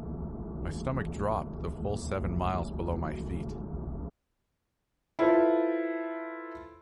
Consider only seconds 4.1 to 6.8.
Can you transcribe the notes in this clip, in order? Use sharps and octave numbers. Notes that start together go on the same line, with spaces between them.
E4 F4 A4 B4 C5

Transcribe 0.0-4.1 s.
My stomach dropped the full seven miles below my feet.